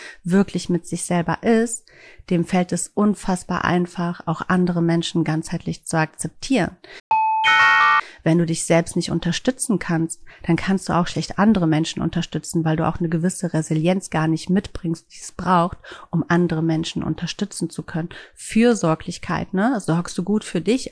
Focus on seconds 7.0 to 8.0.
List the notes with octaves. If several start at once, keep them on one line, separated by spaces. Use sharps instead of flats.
A5
E6 F#6 A#6 C#7 D#7 G7
C#6 F6 A#6 E7
D6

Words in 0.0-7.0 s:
wirklich mit sich selber ist, dem fällt es unfassbar einfach, auch andere Menschen ganzheitlich zu akzeptieren.